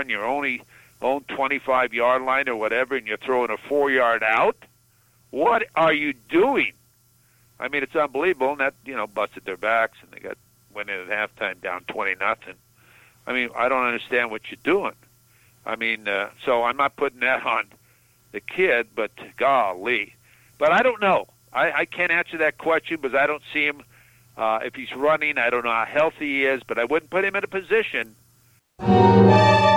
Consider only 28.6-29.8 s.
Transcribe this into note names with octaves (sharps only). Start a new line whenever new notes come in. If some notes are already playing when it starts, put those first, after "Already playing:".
F#2 A2 G3 B3 F#4 A#4
D5 D#5 A5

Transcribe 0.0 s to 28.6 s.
on your only own 25 yard line or whatever, and you're throwing a four yard out. What are you doing? I mean, it's unbelievable, and that you know busted their backs, and they got went in at halftime down 20 nothing. I mean, I don't understand what you're doing. I mean, uh, so I'm not putting that on the kid, but golly. But I don't know. I, I can't answer that question because I don't see him. Uh, if he's running, I don't know how healthy he is, but I wouldn't put him in a position